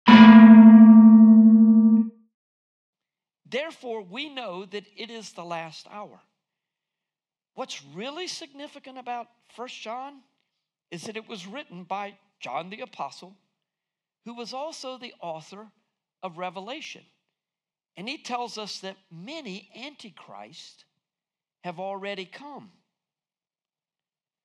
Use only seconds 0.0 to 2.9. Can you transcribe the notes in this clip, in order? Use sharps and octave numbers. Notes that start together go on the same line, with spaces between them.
A3 A#3 B5